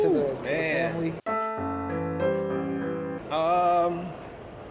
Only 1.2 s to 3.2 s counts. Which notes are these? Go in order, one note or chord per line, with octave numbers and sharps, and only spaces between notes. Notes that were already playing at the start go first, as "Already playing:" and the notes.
A3 E5
F#1
E3
G3 C5
A1
E3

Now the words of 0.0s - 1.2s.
to the family?